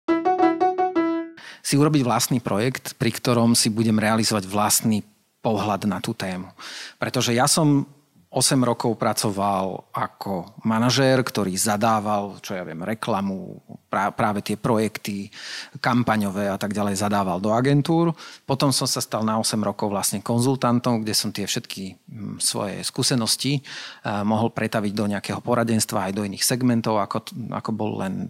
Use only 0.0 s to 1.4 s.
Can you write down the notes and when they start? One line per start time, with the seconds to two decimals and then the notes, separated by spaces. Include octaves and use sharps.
0.08 E4
0.25 F#4
0.38 F#4
0.42 E4
0.60 F#4
0.78 F#4
0.96 E4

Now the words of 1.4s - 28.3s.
si urobiť vlastný projekt, pri ktorom si budem realizovať vlastný pohľad na tú tému. Pretože ja som 8 rokov pracoval ako manažér, ktorý zadával, čo ja viem, reklamu, práve tie projekty kampaňové a tak ďalej zadával do agentúr. Potom som sa stal na 8 rokov vlastne konzultantom, kde som tie všetky hm, svoje skúsenosti eh, mohol pretaviť do nejakého poradenstva aj do iných segmentov, ako, ako bol len